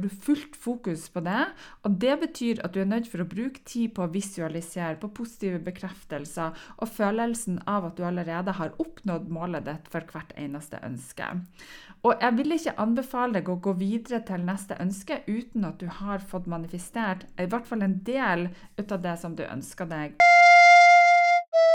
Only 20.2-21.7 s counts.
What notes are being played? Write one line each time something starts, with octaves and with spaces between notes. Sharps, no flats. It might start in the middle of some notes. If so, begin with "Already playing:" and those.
Already playing: F5
E5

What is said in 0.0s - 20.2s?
har du fullt fokus på det. Og det betyr at du er nødt for å bruke tid på å visualisere, på positive bekreftelser og følelsen av at du allerede har oppnådd målet ditt for hvert eneste ønske. Og jeg vil ikke anbefale deg å gå videre til neste ønske uten at du har fått manifestert i hvert fall en del ut av det som du ønsker deg